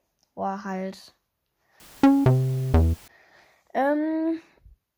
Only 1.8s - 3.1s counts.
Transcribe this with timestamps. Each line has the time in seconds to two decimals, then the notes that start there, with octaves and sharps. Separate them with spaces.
2.03 C#4
2.26 C3
2.74 E2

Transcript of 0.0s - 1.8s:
wo er halt,